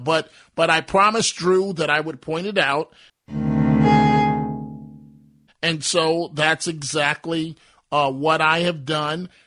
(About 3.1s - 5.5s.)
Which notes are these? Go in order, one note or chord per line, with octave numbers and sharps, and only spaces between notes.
D2 C3 D#3
G#4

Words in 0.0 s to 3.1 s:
But, but I promised Drew that I would point it out,